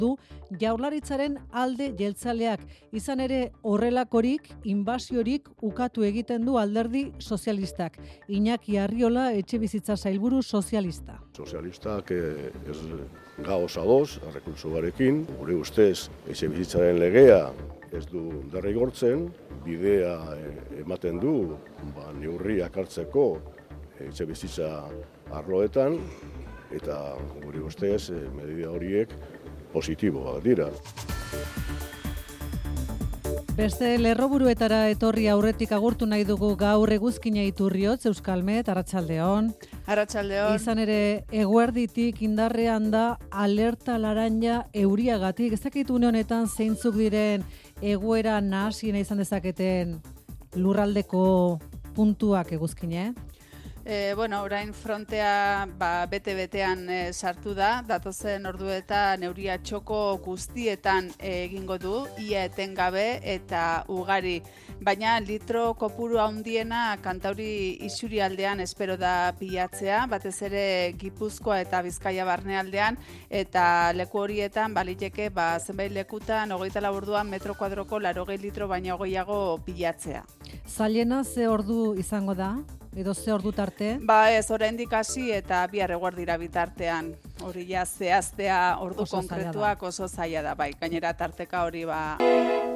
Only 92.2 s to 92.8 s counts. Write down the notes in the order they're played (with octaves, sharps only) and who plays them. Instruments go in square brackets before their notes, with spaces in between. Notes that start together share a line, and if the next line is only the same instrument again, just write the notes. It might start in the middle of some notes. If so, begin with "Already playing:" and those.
Already playing: [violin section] B3 F4 G#4 B4 E5